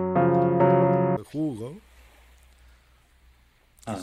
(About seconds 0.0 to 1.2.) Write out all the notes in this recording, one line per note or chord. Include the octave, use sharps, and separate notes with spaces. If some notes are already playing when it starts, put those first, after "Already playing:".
Already playing: F#2 F#3
C#3 F3
C#3 F#3
F#3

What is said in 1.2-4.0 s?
de jugo. Ah,